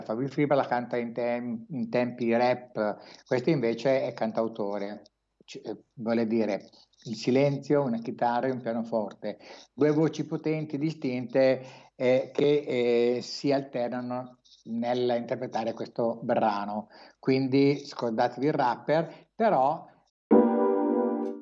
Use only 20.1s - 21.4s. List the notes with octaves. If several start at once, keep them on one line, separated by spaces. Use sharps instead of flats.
A#3 B3 D4 F4 G4 B4